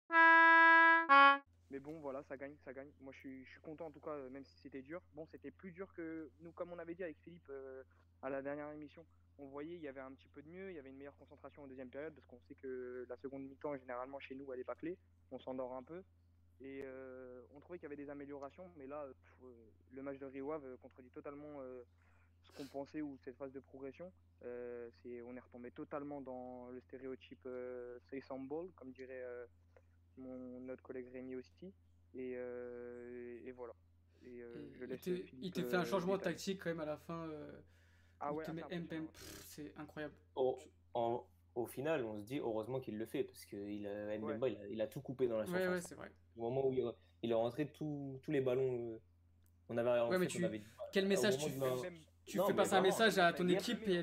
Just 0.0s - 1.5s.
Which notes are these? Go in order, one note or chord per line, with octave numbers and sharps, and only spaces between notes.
E4
C#4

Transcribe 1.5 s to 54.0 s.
Mais bon, voilà, ça gagne, ça gagne. Moi, je suis, je suis content en tout cas, euh, même si c'était dur. Bon, c'était plus dur que nous, comme on avait dit avec Philippe euh, à la dernière émission. On voyait, il y avait un petit peu de mieux, il y avait une meilleure concentration en deuxième période parce qu'on sait que la seconde mi-temps, généralement chez nous, elle est pas clé. On s'endort un peu. Et euh, on trouvait qu'il y avait des améliorations, mais là, le match de Rio Ave euh, contredit totalement ce qu'on pensait ou cette phase de progression. C'est, on est retombé totalement dans le stéréotype euh, say ball, comme dirait mon, notre collègue Rémi aussi. Et, euh, et voilà. Et, euh, Et je il laisse te fait un euh, changement détailler. tactique quand même à la fin. euh, Ah ouais, ah, c'est incroyable. Au, en- au final, on se dit heureusement qu'il le fait parce que il a, Mbemba, il, a, il a tout coupé dans la surface. ouais, c'est vrai. Au moment où il, il est rentré, tout- tous les ballons. euh, on avait, Ouais, mais tu- on avait- Quel message tu de fais Tu Non, fais passer un message à ton équipe et à hein.